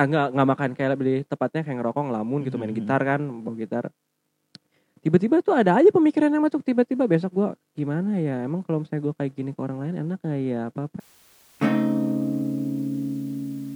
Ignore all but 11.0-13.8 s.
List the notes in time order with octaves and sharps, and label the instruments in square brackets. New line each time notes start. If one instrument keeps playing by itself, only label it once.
[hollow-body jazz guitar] C#3 A3 C4 D#4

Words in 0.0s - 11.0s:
enggak enggak makan kayak lebih tepatnya kayak ngerokok ngelamun gitu main Mhm. gitar kan, bawa gitar. Tiba-tiba tuh ada aja pemikiran yang masuk tiba-tiba besok gua gimana ya? Emang kalau misalnya gua kayak gini ke orang lain enak kayak ya? Apa apa